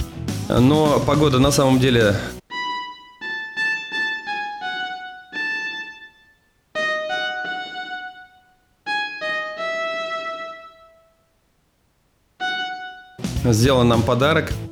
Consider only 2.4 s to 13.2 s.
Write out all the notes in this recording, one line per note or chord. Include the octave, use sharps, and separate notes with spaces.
B5
A5
A5
A5
G#5
F#5
A5
D#5
F#5
F#5
G#5
D#5
E5
F#5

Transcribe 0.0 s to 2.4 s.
Но погода на самом деле